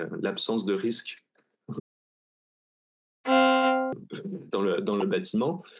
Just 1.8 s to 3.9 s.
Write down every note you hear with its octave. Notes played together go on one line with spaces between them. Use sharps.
C4 F5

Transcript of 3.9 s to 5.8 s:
dans le, dans le bâtiment.